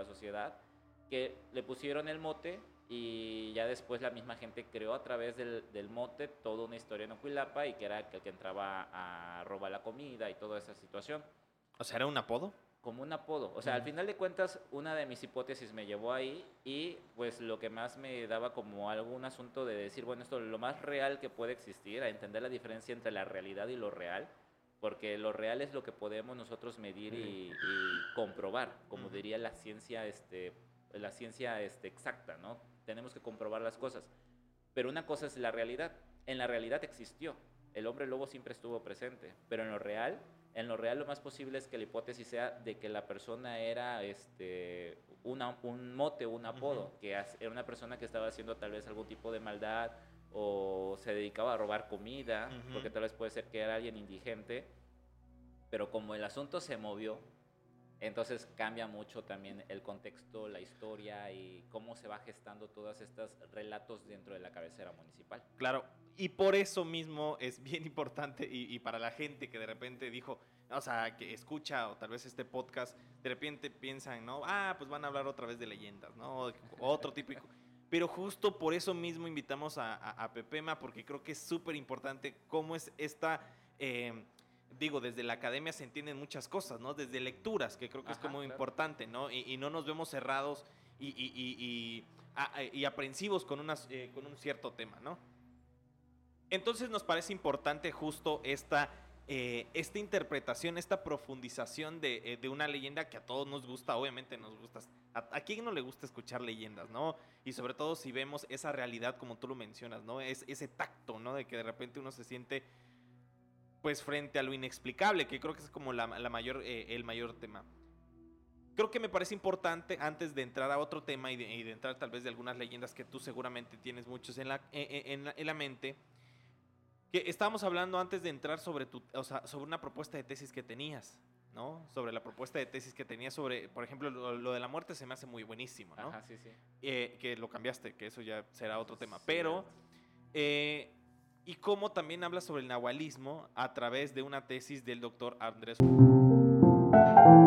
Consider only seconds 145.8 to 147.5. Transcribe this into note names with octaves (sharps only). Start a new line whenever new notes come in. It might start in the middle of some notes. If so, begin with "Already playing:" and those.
Already playing: C3 F3
C3
A#3
F3
A3 E5 F#5
F5 G5
E3